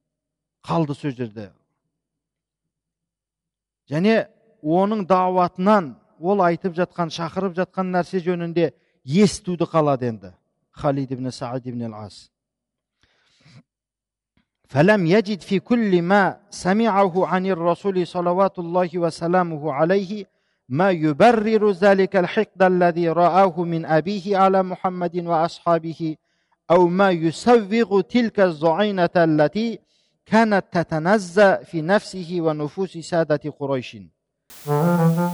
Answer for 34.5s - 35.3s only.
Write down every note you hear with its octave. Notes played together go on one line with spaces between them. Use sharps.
D3
F3
E3
F3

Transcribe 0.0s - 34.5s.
қалды сол жерде. Және оның дауатынан ол айтып жатқан шақырып жатқан нәрсе жөнінде естуді қалады енді. халид ибн саад ибн ас فلم يجد في كل ما سمعه عن الرسول صلوات الله وسلامه عليه ما يبرر ذلك الحقد الذي رآه من أبيه على محمد وأصحابه أو ما يسوغ تلك الزعينة التي كانت تتنزأ في نفسه ونفوس سادة قريش